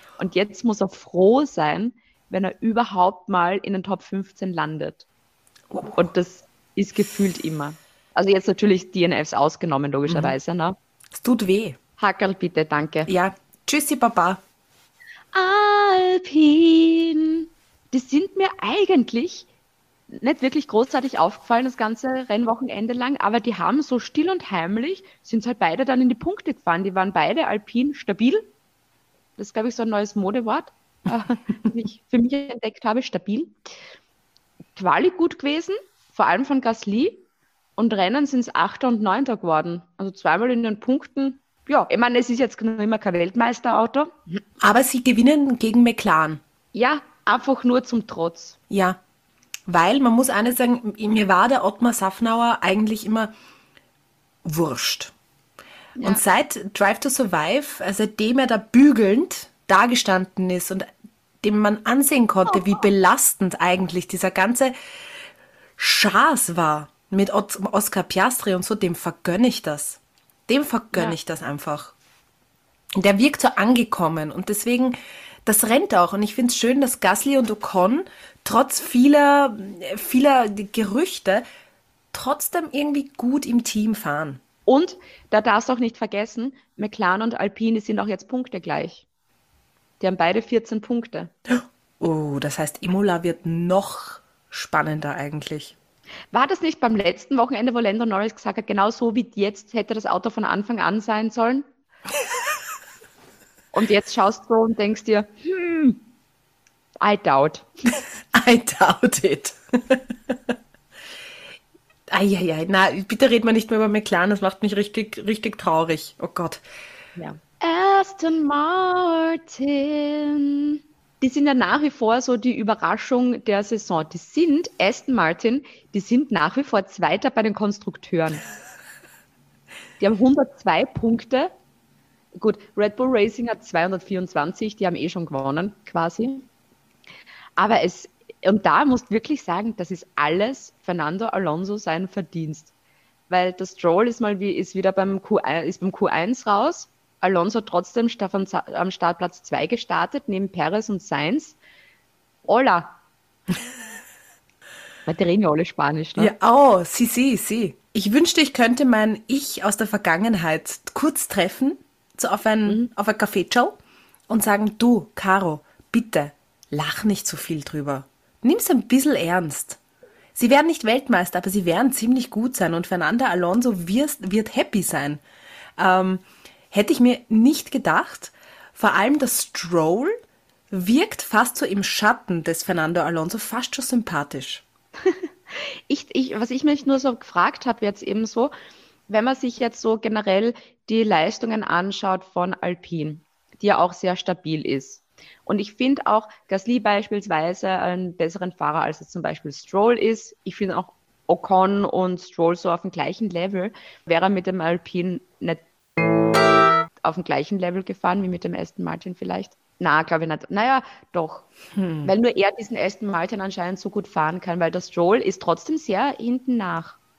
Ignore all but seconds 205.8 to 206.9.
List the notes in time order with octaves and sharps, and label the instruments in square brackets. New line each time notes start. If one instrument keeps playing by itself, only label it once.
[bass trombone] A2 [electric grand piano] E3 C7 D#7
[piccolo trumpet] G4 [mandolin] A#4 E5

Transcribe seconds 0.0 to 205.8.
Und jetzt muss er froh sein, wenn er überhaupt mal in den Top 15 landet. Und das ist gefühlt immer. Also jetzt natürlich DNFs ausgenommen, logischerweise. Ne? Es tut weh. Hackerl, bitte, danke. Ja, tschüssi, Papa. Alpin. Die sind mir eigentlich nicht wirklich großartig aufgefallen, das ganze Rennwochenende lang, aber die haben so still und heimlich, sind halt beide dann in die Punkte gefahren. Die waren beide Alpin stabil. Das ist, glaube ich, so ein neues Modewort, äh, das ich für mich entdeckt habe, stabil. Quali gut gewesen, vor allem von Gasly. Und Rennen sind es Achter und Neunter geworden. Also zweimal in den Punkten. Ja, ich meine, es ist jetzt noch immer kein Weltmeisterauto. Aber sie gewinnen gegen McLaren. Ja, einfach nur zum Trotz. Ja, weil man muss eines sagen, mir war der Ottmar Safnauer eigentlich immer wurscht. Ja. Und seit Drive to Survive, äh, seitdem er da bügelnd dagestanden ist und dem man ansehen konnte, wie belastend eigentlich dieser ganze Schaß war mit Oscar Piastri und so, dem vergönne ich das. Dem vergönne Ja. ich das einfach. Der wirkt so angekommen und deswegen, das rennt auch. Und ich finde es schön, dass Gasly und Ocon trotz vieler, vieler Gerüchte trotzdem irgendwie gut im Team fahren. Und da darfst du auch nicht vergessen, McLaren und Alpine sind auch jetzt Punkte gleich. Die haben beide 14 Punkte. Oh, das heißt, Imola wird noch spannender eigentlich. War das nicht beim letzten Wochenende, wo Lando Norris gesagt hat, genau so wie jetzt hätte das Auto von Anfang an sein sollen? und jetzt schaust du und denkst dir, hm, I doubt. I doubt it. Eieiei, na, bitte red mal nicht mehr über McLaren, das macht mich richtig, richtig traurig. Oh Gott. Ja. Aston Martin. Die sind ja nach wie vor so die Überraschung der Saison. Die sind, Aston Martin, die sind nach wie vor Zweiter bei den Konstrukteuren. Die haben 102 Punkte. Gut, Red Bull Racing hat 224, die haben eh schon gewonnen, quasi. Aber es, und da musst du wirklich sagen, das ist alles Fernando Alonso sein Verdienst. Weil das Stroll ist mal wie, ist wieder beim Q1, ist beim Q1 raus. Alonso trotzdem am Startplatz 2 gestartet, neben Perez und Sainz. Hola. Weil die reden ja alle Spanisch, ne? Ja, oh, sie, sie, sie. Ich wünschte, ich könnte mein Ich aus der Vergangenheit kurz treffen, so auf ein, auf ein Kaffeetschau und sagen, du, Caro, bitte, lach nicht so viel drüber. Nimm's ein bisschen ernst. Sie werden nicht Weltmeister, aber sie werden ziemlich gut sein und Fernando Alonso wirst, wird happy sein. Ähm, hätte ich mir nicht gedacht. Vor allem das Stroll wirkt fast so im Schatten des Fernando Alonso, fast schon sympathisch. Ich, ich, was ich mich nur so gefragt habe jetzt eben so, wenn man sich jetzt so generell die Leistungen anschaut von Alpine, die ja auch sehr stabil ist. Und ich finde auch Gasly beispielsweise einen besseren Fahrer, als es zum Beispiel Stroll ist. Ich finde auch Ocon und Stroll so auf dem gleichen Level. Wäre mit dem Alpine nicht